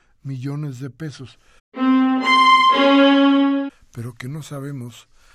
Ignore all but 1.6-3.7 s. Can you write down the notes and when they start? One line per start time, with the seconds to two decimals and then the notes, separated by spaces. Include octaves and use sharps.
1.77 C4
2.22 C6
2.72 C#4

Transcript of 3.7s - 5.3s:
pero que no sabemos